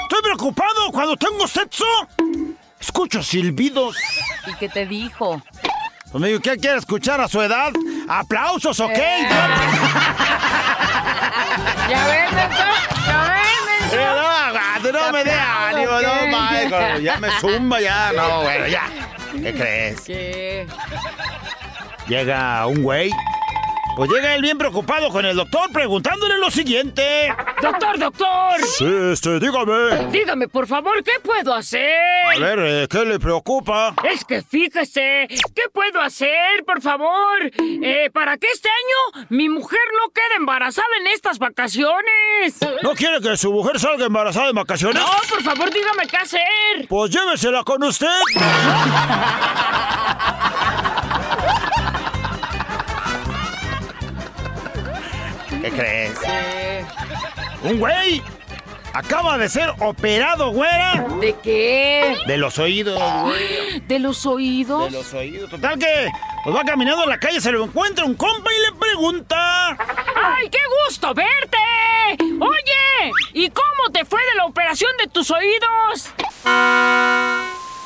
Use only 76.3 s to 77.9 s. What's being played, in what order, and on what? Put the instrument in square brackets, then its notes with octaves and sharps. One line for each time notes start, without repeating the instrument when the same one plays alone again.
[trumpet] B3 [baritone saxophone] F#4 [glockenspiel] C6 [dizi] F6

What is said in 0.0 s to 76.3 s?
Estoy preocupado cuando tengo sexo. Escucho silbidos. ¿Y qué te dijo? Pues me dijo, ¿qué quiere escuchar a su edad? ¿Aplausos o qué? Eh. ¿Ya ves, Mencho? ¿Ya ves, Eh, Mencho? no, aguante, no me dé ánimo, no. Michael. Ya me zumba, ya. No, bueno, ya. ¿Qué crees? ¿Qué? Llega un güey Pues llega él bien preocupado con el doctor preguntándole lo siguiente. Doctor, doctor. Sí, este, dígame. Dígame, por favor, ¿qué puedo hacer? A ver, eh, ¿qué le preocupa? Es que fíjese, ¿qué puedo hacer, por favor? Eh, para que este año mi mujer no quede embarazada en estas vacaciones. ¿No quiere que su mujer salga embarazada en vacaciones? No, por favor, dígame qué hacer. Pues llévesela con usted. ¿Qué crees? Un güey acaba de ser operado, güera. ¿De qué? De los oídos, güey. ¿De los oídos? De los oídos. Total que pues va caminando en la calle, se lo encuentra un compa y le pregunta. ¡Ay, qué gusto verte! Oye, ¿y cómo te fue de la operación de tus oídos?